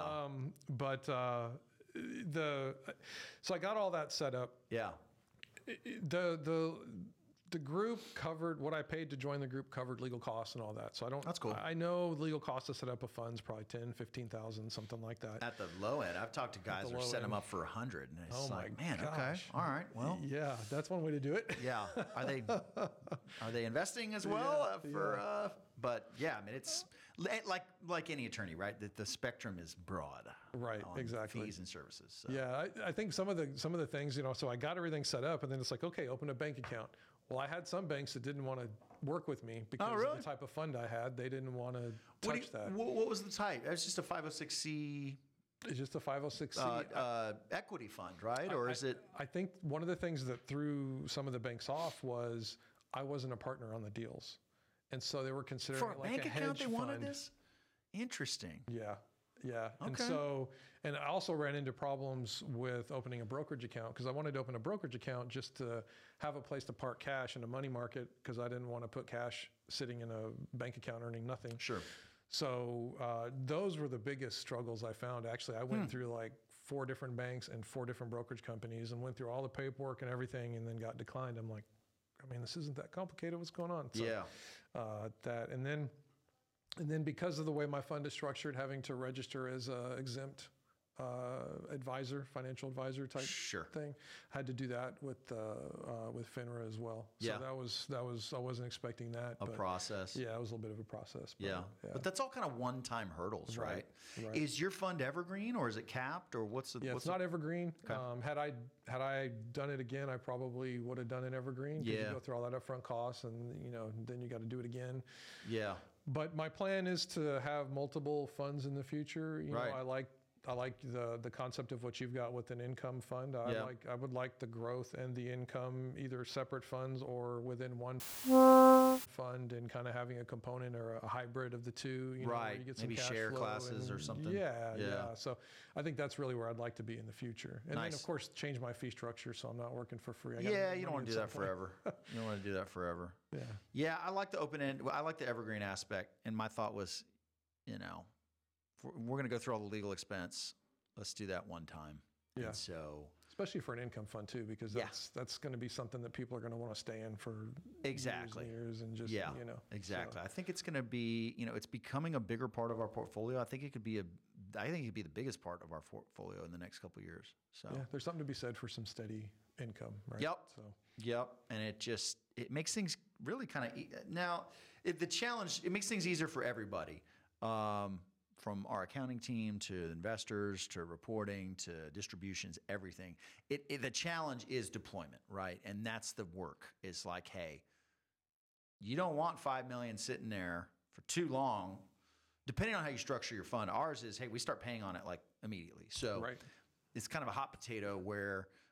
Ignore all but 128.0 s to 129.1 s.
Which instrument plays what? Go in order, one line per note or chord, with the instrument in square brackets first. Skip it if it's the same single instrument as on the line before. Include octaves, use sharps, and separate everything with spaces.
[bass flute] C4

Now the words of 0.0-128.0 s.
Um, but uh, the so I got all that set up. Yeah. The the the group covered what I paid to join the group covered legal costs and all that. So I don't. That's cool. I I know legal costs to set up a fund's probably 10, 15,000, something like that. At the low end, I've talked to guys the that low set them up for a hundred, and it's Oh my like, man, gosh. okay, all right, well, yeah, that's one way to do it. yeah. Are they are they investing as well uh, for? Uh, but yeah, I mean, it's like like any attorney, right? That the spectrum is broad, Right, on exactly. Fees and services. So. Yeah, I, I think some of the some of the things, you know, so I got everything set up, and then it's like, okay, open a bank account. Well, I had some banks that didn't want to work with me because Oh, really? of the type of fund I had. They didn't want to What, touch you- that. What, what was the type? It was just a 506c It's just a 506c. uh, uh, equity fund, right? Or is it? I think one of the things that threw some of the banks off was I wasn't a partner on the deals, and so they were considering For a like bank a account, they wanted fund. this. Interesting. Yeah. Yeah. Okay. And so, and I also ran into problems with opening a brokerage account because I wanted to open a brokerage account just to have a place to park cash in a money market because I didn't want to put cash sitting in a bank account earning nothing. Sure. So uh, those were the biggest struggles I found. Actually, I went through like four different banks and four different brokerage companies and went through all the paperwork and everything, and then got declined. I'm like, I mean, this isn't that complicated. What's going on? So, Yeah. Uh, that and then and then because of the way my fund is structured, having to register as a exempt uh, advisor, financial advisor type Sure. thing, had to do that with uh, uh, with FINRA as well. Yeah. So that was that was I wasn't expecting that. A but process. Yeah, it was a little bit of a process. but, Yeah. But that's all kind of one-time hurdles, right? Right, right. Is your fund evergreen or is it capped or what's the? Yeah, what's it's not evergreen. Um, had I had I done it again, I probably would have done it evergreen. Yeah. You go through all that upfront costs, and you know, then you got to do it again. Yeah. But my plan is to have multiple funds in the future. You Right. know, I like I like the the concept of what you've got with an income fund. I Yeah. like I would like the growth and the income either separate funds or within one